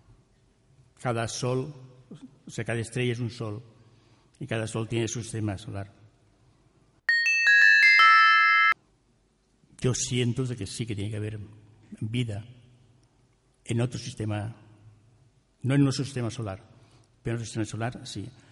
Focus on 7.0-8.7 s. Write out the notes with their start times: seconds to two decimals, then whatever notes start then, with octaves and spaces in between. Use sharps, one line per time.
7.09 A#6
7.26 E7
7.47 G#6
7.62 A6
7.83 C7
7.99 E6